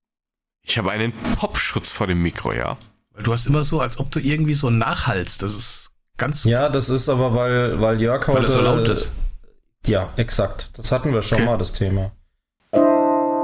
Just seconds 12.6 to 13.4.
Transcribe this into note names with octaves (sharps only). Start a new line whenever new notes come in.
D4 E4 C5 D#5 E5